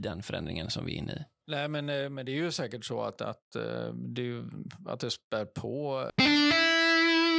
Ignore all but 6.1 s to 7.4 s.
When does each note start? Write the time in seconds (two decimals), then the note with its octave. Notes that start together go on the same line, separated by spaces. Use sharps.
6.20 C4
6.25 D4
6.50 E4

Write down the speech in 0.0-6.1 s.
den förändringen som vi är inne i? Nej, men, eh, men det är ju säkert så att, att, eh, det, att det spär på,